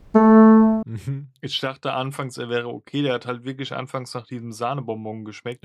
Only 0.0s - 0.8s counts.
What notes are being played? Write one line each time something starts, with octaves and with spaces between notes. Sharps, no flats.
A3